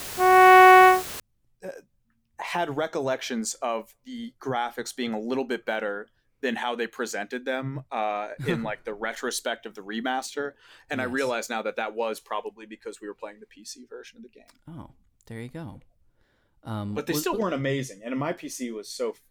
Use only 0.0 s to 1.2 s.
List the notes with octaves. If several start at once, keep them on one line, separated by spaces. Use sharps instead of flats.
F#4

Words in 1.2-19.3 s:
uh, had recollections of the graphics being a little bit better than how they presented them uh, in like the retrospect of the remaster, and I Yes. realize now that that was probably because we were playing the PC version of the game. Oh, there you go. Um, But they was- still weren't amazing, and my PC was so